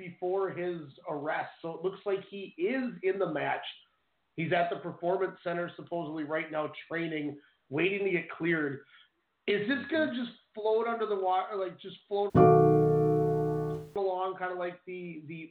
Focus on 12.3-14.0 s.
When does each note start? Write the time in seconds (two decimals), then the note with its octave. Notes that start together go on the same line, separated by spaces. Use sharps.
12.34 B1 D#3 F#4 A4 F5 D6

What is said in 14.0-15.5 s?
along, kind of like the the